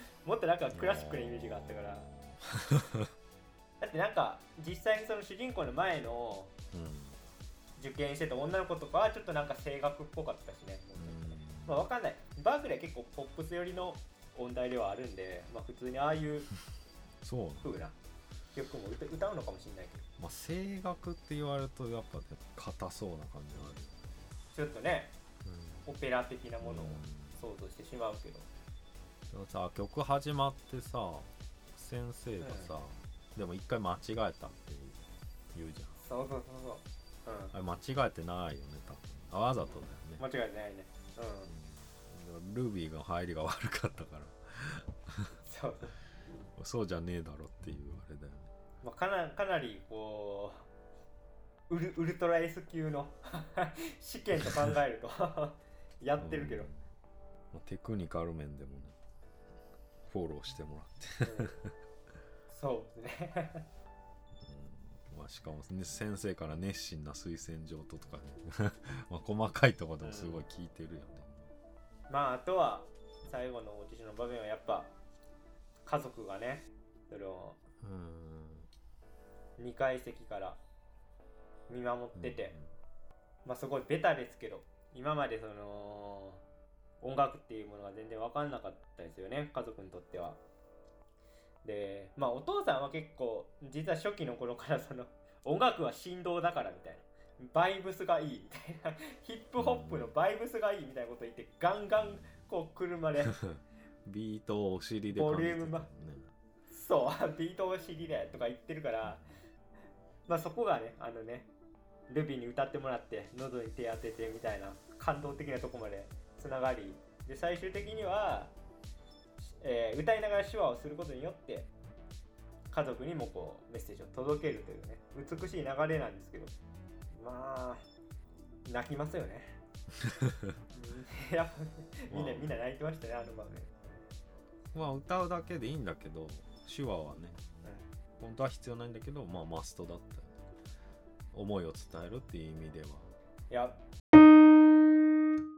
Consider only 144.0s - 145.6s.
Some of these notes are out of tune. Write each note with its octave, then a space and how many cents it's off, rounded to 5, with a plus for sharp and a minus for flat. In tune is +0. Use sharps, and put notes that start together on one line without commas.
D#4 -15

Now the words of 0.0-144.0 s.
もっとなんかクラシックなイメージがあったから。だってなんか実際にその主人公の前のうん。受験してた女の子とかはちょっとなんか声楽っぽかったしね、うんまあわかんない。バークレーは結構ポップス寄りの音大ではあるんで、まあ、普通にああいう風な曲も歌歌うのかもしれないけど。まあ声楽って言われるとやっぱね硬そうな感じがある。ちょっとねよオペラ的なものをうん。想像してしまうけど、でもさ曲始まってさ先生がさ、でも一回間違えたって言うじゃん。そうそうそうそう、うん、あれ間違えてないよね多分。あわざとだよね、間違いないねうん。うん、ルビーが入りが悪かったから。そう、そうじゃねえだろっていうあれだよね。まあ、かなかなりこ うウルウルトラ S 級の 試験と考えるとやってるけど、まあテクニカル面でもねフォローしてもらって、うん。そうですねまあ、しかも、ね、先生から熱心な推薦状ととかね。まあ細かいところでもすごい聞いてるよね、まああとは最後のオーディションの場面はやっぱ家族がねそのうん。2階席から 見守ってて、まあすごいベタですけど今までその音楽っていうものが全然分かんなかったですよね家族にとっては。でまあお父さんは結構実は初期の頃からその音楽は振動だからみたいな。バイブスがいいみたいな。ヒップホップのバイブスがいいみたいなこと言ってガンガンこう車で。ビートをお尻でボリューそうビートを知りでとか言ってるから。まあそこがねあのねルビーに歌ってもらって喉に手当ててみたいな感動的なとこまでつながり。で最終的には、えー歌いながら手話をすることによって家族にもこうメッセージを届けるというね美しい流れなんですけどまあ泣きますよね。う んやっぱみんなみんな泣いてましたねあの場面、まあ歌うだけでいいんだけど手話はねうん。本当は必要ないんだけどまあマストだった思いを伝えるっていう意味では。いや